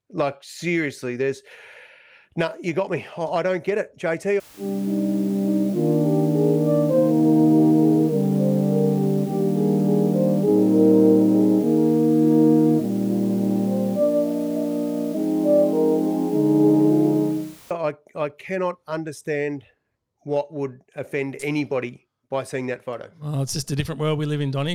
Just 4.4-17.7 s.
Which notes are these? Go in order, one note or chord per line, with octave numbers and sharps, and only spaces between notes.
C3 G3 D4 G4
D#4
D#4
D#3 A#3 D4 F4
G4
G#4
D5
C3 D#3 A#3 D#4 C5
A#4
G4
G#4
D3 G3 C4 A#4
C5
A#4
G4
D#3 G3 A#3 D4 G4
G#4
G#4
C5
A#2 G3 C4 D#4 G#4
A#4
G#4
D#3 A#3 D#4
F4
F4
A#2 G3 C4 D#4
F4
D#4
C5
F3 A#3 D4 D5
D#5
D#5
F3 G#3 C4 D#4
D5
A#4
G#4
D3 F3 G#3 D#4
G#4
F4